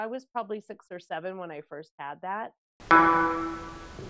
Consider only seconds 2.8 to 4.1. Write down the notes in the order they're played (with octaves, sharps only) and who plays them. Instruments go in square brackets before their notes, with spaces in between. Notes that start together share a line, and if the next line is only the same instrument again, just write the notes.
[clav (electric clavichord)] E3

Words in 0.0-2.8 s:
I was probably six or seven when I first had that.